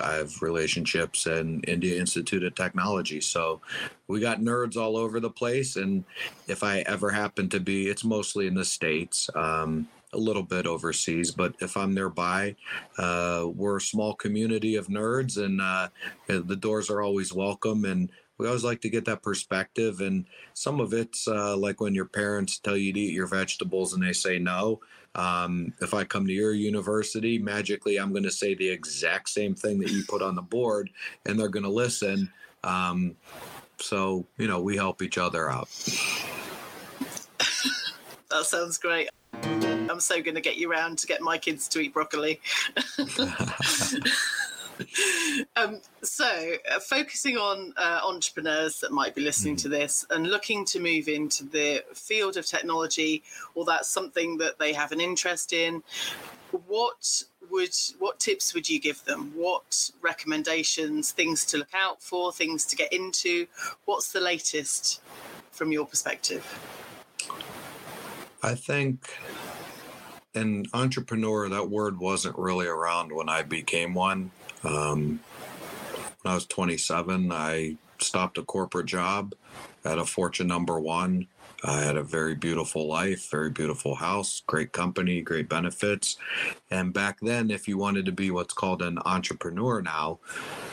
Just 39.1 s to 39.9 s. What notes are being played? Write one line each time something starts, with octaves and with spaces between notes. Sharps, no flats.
A#2
A2 D#3
F#3 A#3 D#4